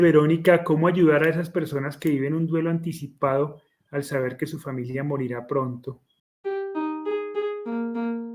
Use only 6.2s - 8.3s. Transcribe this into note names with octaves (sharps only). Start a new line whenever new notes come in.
G4
D#4
G#4
G#4
A#3
A#3